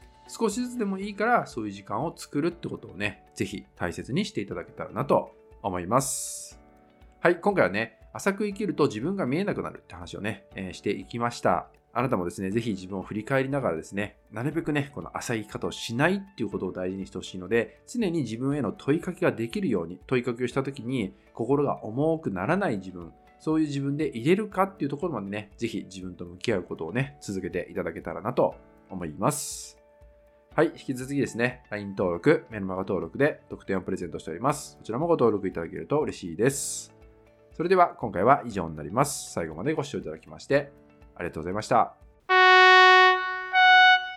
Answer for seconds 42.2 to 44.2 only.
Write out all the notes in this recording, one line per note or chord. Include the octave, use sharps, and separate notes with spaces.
F#4
F#5